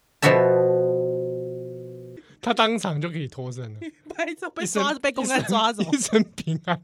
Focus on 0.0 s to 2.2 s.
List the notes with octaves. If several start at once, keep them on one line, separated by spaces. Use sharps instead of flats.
B2 F3 B3 F#4 E5 A5